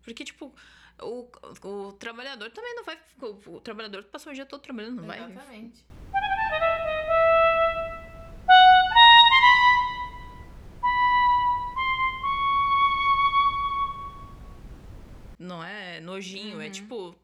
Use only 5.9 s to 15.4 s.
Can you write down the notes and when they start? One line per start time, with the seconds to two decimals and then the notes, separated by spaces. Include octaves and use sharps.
6.13 G5
6.21 G#5
6.29 G5
6.36 A5
6.50 D#5
6.60 E5
6.84 D#5
7.07 E5
8.48 F#5
8.90 A5
8.94 A#5
9.30 C6
9.41 B5
10.83 B5
11.76 C6
12.23 C#6